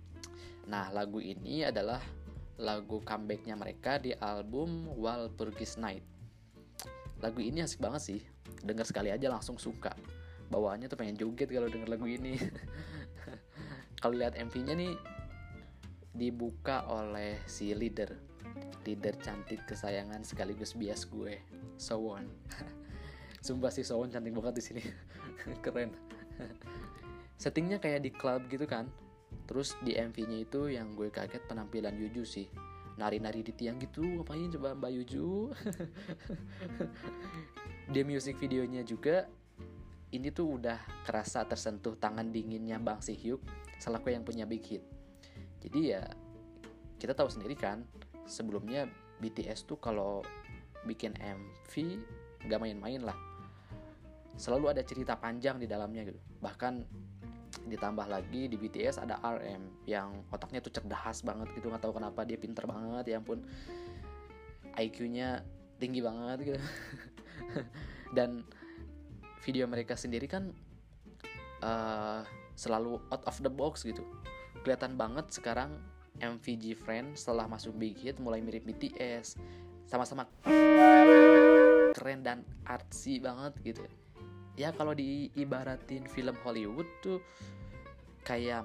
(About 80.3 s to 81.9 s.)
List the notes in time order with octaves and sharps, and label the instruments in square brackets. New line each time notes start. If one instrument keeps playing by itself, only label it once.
[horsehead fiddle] D#4 D5
[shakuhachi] F#5
B4